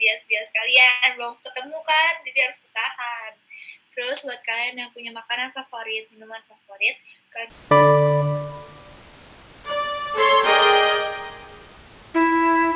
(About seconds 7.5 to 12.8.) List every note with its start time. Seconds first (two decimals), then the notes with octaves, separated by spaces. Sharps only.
7.71 D3 D5 B5 D6
9.67 D5
10.15 A4 C#5 C6
10.44 G#4 A#4 D5 D#5 G5
12.14 E4